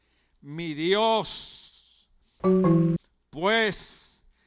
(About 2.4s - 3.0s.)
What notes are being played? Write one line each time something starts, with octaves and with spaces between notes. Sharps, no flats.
F#3 F#4
E3 E4